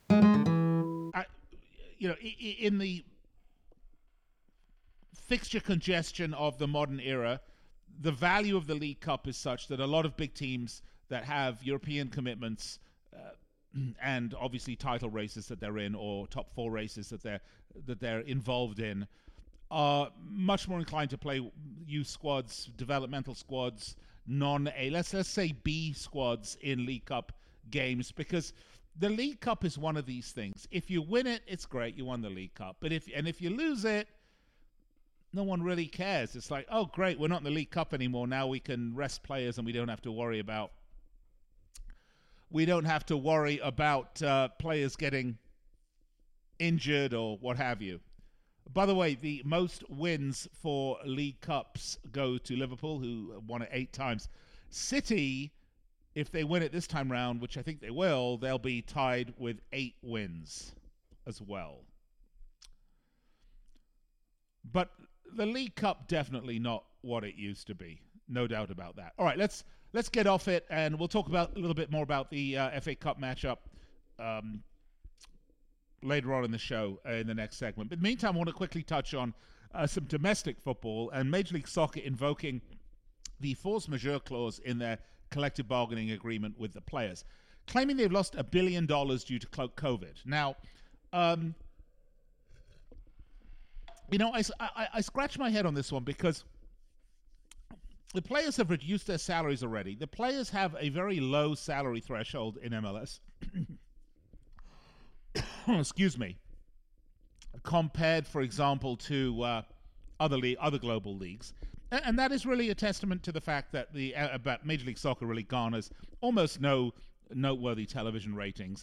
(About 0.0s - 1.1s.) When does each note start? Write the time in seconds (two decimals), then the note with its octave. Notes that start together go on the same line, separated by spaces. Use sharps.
0.10 G#3
0.22 G#3
0.34 D3
0.46 E3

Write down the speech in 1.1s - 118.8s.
I, you know, in the fixture congestion of the modern era, the value of the League Cup is such that a lot of big teams that have European commitments uh, and obviously title races that they're in or top four races that they're that they're involved in are much more inclined to play youth squads, developmental squads, non A, let's let's say B squads in League Cup games because the League Cup is one of these things. If you win it, it's great, you won the League Cup. But if and if you lose it, no one really cares. It's like, oh great, we're not in the League Cup anymore. Now we can rest players and we don't have to worry about we don't have to worry about uh, players getting injured or what have you. By the way, the most wins for League Cups go to Liverpool, who won it eight times. City, if they win it this time round, which I think they will, they'll be tied with eight wins as well. But the League Cup definitely not what it used to be. No doubt about that. All right, let's let's get off it, and we'll talk about a little bit more about the uh, FA Cup matchup um, later on in the show uh, in the next segment. But in the meantime, I want to quickly touch on uh, some domestic football and Major League Soccer invoking the force majeure clause in their collective bargaining agreement with the players, claiming they've lost a billion dollars due to COVID. Now, um, you know, I, I, I scratch my head on this one because the players have reduced their salaries already. The players have a very low salary threshold in MLS. excuse me, compared, for example, to uh, other le- other global leagues, and, and, that is really a testament to the fact that the uh, about Major League Soccer really garners almost no noteworthy television ratings